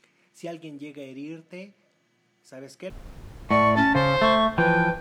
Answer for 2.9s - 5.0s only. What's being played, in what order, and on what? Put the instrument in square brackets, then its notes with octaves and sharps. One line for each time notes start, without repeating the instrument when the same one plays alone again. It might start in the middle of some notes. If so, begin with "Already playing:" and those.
[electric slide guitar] A2 [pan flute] D5 [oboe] C#6
[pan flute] C#4 [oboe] A5
[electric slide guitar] C#3 [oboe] C5
[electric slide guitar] A3 [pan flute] C#6
[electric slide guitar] E3 F3 [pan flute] B4 [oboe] G5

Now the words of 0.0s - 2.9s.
Si alguien llega a herirte, ¿sabes qué?